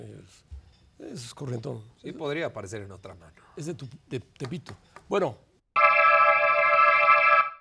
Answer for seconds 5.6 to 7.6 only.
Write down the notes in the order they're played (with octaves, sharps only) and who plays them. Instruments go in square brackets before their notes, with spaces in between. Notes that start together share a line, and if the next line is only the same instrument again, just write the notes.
[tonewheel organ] D5 E5 G#5 C6 D6 E6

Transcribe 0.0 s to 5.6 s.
buenos, sí. Es, es corrientón. Sí, podría aparecer en otra mano. Es de, tu, de Tepito. Bueno,